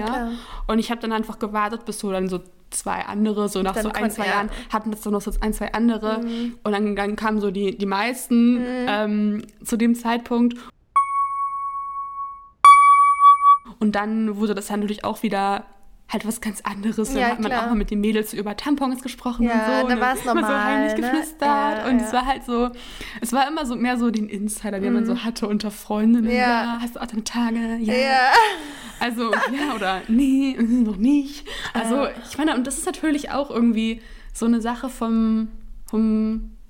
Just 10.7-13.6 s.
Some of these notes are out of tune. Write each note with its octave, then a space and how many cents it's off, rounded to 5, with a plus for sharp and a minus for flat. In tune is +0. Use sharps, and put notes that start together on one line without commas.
C#6 +5
C#6 +45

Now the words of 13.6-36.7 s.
Und dann wurde das dann natürlich auch wieder halt was ganz anderes. Dann Ja, hat man klar. auch mal mit den Mädels so über Tampons gesprochen Ja, und so. und dann immer so normal, heimlich ne? geflüstert. Ja, und es war halt so, es war immer so mehr so den Insider, den man so hatte unter Freundinnen. Mhm. Ja. hast du auch deine Tage? Ja. ja. Also, ja, oder nee, noch nicht. Also, ich meine, und das ist natürlich auch irgendwie so eine Sache vom, vom